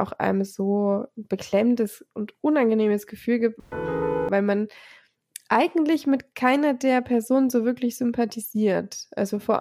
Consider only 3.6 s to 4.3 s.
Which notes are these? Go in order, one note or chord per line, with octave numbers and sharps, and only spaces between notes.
D2 C#3 E3 A4 B4
G#4 A#4
A4 B4